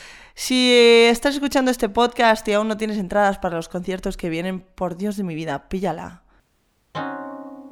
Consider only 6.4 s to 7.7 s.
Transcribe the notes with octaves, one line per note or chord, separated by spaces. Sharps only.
C4 C#4 D#4 F#4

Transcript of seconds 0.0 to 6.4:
Si eh, estás escuchando este podcast y aún no tienes entradas para los conciertos que vienen, por Dios de mi vida, píllala.